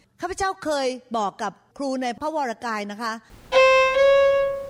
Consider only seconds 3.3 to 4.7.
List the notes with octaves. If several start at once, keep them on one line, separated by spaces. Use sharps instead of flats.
C5
C#5